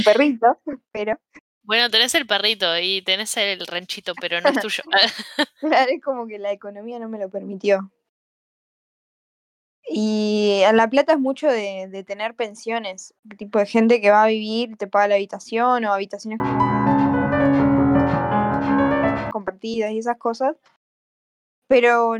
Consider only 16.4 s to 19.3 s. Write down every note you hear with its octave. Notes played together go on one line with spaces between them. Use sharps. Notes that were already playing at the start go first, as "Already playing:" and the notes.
Already playing: C#2 B2 B5
G#3
B5
C#2
C#3 A5
F#1
B4
C#3
D5
C#3 C#5
E1
E1
E2 D5
E2
G#3
C#2
C#2
C#5
C#2 D5
A1 E5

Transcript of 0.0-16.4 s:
perrito, pero Bueno, tenés el perrito y tenés el ranchito, pero no es tuyo. Claro, es como que la economía no me lo permitió. Y en La Plata es mucho de, de tener pensiones, tipo de gente que va a vivir, te paga la habitación o habitaciones